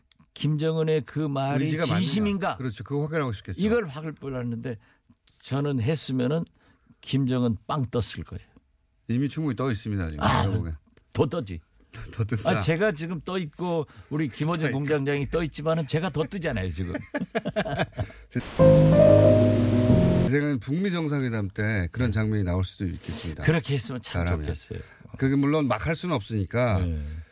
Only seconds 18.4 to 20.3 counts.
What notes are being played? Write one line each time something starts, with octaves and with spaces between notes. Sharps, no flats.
G#1 C5
G#1
G#1 D5
D#5
G#2 D5
D5
B2 D#5
B2
B2
B2
F1